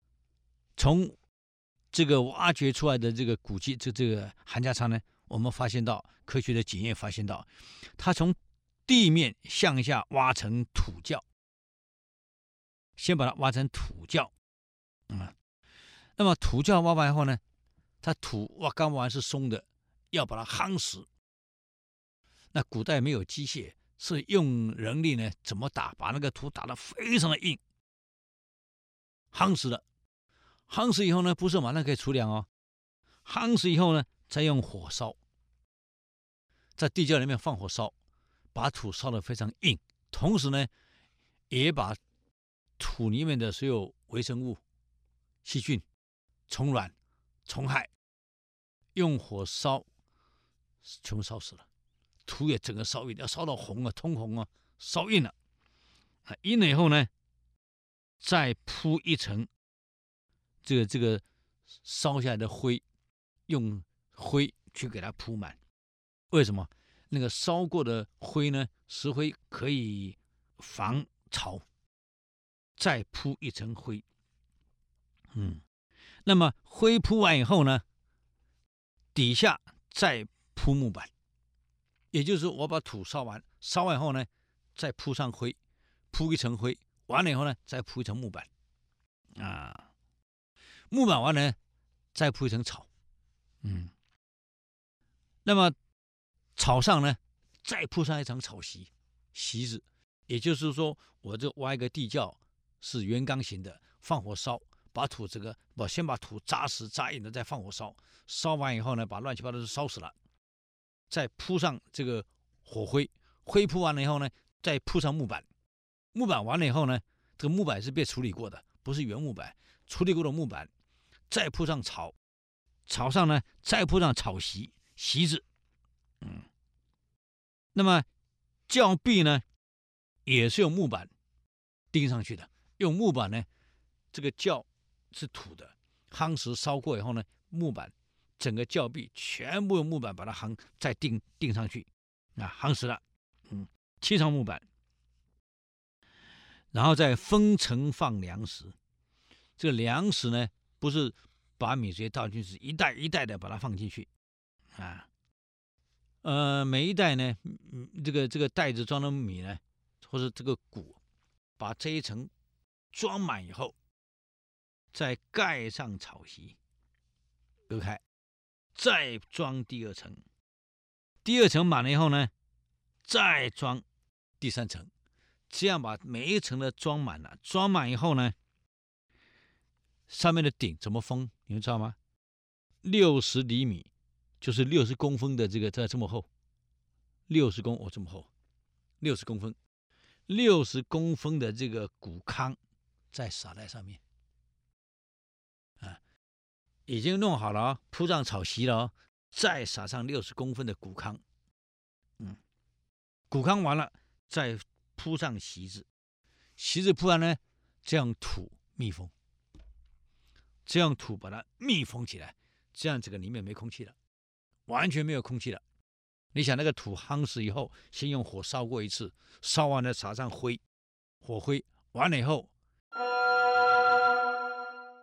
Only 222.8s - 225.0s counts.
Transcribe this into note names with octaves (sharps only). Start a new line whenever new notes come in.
B3 F6